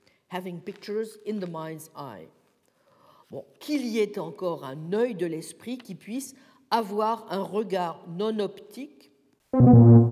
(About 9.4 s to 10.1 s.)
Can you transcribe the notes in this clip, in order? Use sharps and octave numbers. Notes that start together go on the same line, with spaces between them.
C4
B2
B3
A#2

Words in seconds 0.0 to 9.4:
having pictures in the mind's eye. Bon, qu'il y ait encore un œil de l'esprit qui puisse avoir un regard non optique